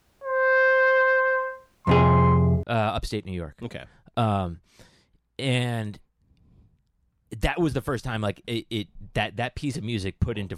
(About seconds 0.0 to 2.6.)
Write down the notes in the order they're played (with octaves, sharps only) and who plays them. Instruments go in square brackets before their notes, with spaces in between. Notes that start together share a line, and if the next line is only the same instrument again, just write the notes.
[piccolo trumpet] C5
[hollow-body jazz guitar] F2 C3 G#4 [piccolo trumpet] C6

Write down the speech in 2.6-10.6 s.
uh, upstate New York. Okay. um, and that was the first time like it, it that that piece of music put into